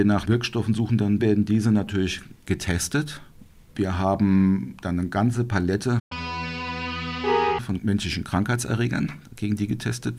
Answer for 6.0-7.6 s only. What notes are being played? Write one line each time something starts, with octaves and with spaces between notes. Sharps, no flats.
E2 B3
G4 G#4 A#4